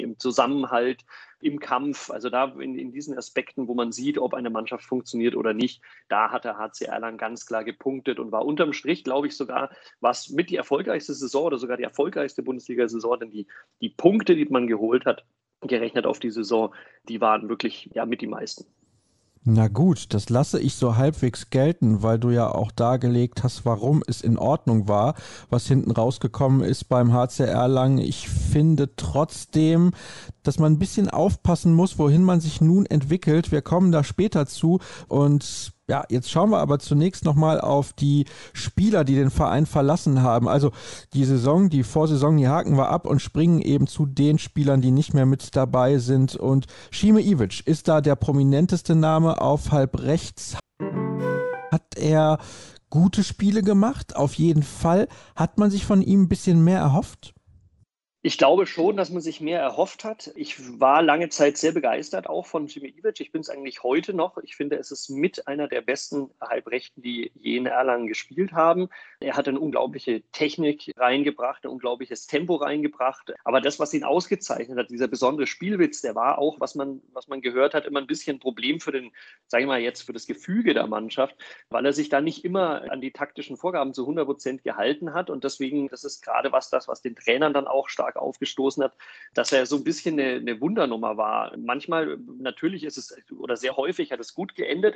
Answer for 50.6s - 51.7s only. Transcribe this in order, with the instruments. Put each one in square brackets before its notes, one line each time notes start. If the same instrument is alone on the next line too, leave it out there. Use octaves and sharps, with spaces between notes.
[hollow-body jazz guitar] D#3 G3
C#3 F#3 A3
[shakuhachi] B4
[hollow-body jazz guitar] G5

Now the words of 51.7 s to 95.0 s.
Hat er gute Spiele gemacht? Auf jeden Fall. Hat man sich von ihm ein bisschen mehr erhofft? Ich glaube schon, dass man sich mehr erhofft hat. Ich war lange Zeit sehr begeistert auch von Jimmy Ivic. Ich bin es eigentlich heute noch. Ich finde, es ist mit einer der besten Halbrechten, die je in Erlangen gespielt haben. Er hat eine unglaubliche Technik reingebracht, ein unglaubliches Tempo reingebracht. Aber das, was ihn ausgezeichnet hat, dieser besondere Spielwitz, der war auch, was man, was man gehört hat, immer ein bisschen ein Problem für den, sage ich mal jetzt, für das Gefüge der Mannschaft, weil er sich da nicht immer an die taktischen Vorgaben zu 100 Prozent gehalten hat. Und deswegen, das ist gerade was das, was den Trainern dann auch stark aufgestoßen hat, dass er so ein bisschen eine, eine Wundernummer war. Manchmal, natürlich ist es, oder sehr häufig hat es gut geendet.